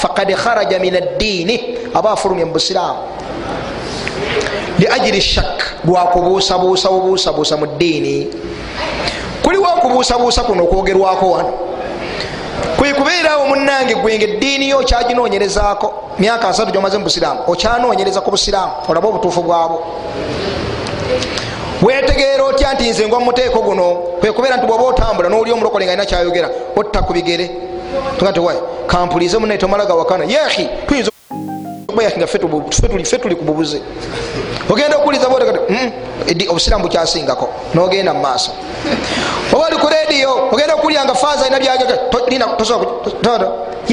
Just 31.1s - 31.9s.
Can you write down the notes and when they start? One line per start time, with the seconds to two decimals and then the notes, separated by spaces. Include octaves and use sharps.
31.30 G#2 D#3 G3 C4 G#5
31.48 G5
31.65 F5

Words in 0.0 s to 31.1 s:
fakad kharaja min addiini aba afulumye mu busiraamu liajiri shak lwakubuusabuusa bubuusabuusa mu ddiini kuliwo okubuusabuusa kuno okwogerwako wano kwekubeerawo munange gwenge eddiini yo okyaginoonyerezaako myaka asatu gyomaze mu busiraamu okyanoonyereza ku busiraamu olabe obutuufu bwabwo wetegeera otya nti nze ngwa muteeko guno kwekubeera nti bwoba otambula nowuli omulokole nga alina kyayogera otta ku bigere tugatiwa kampulize munaye tomalaga wakana yahi tuyinza